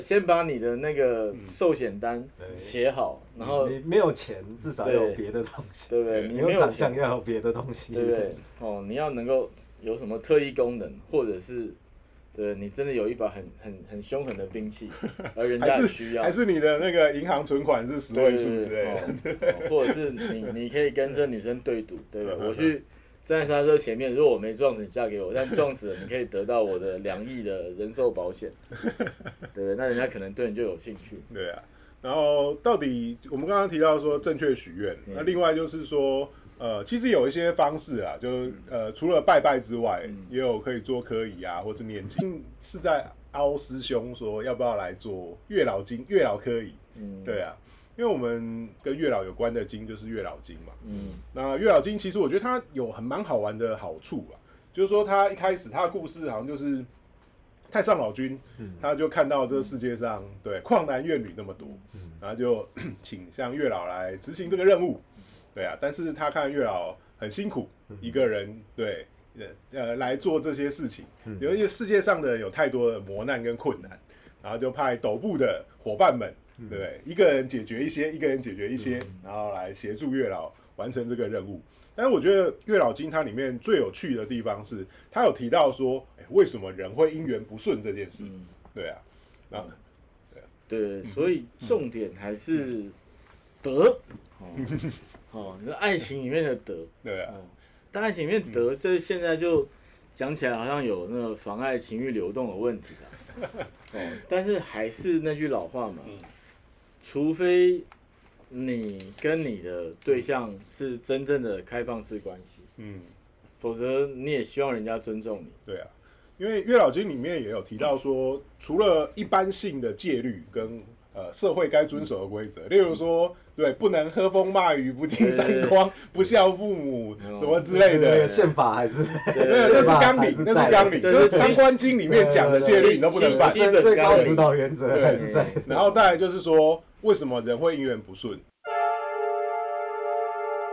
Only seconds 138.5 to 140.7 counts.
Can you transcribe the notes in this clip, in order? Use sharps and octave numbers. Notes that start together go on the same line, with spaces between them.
G#4 A4 D5 F5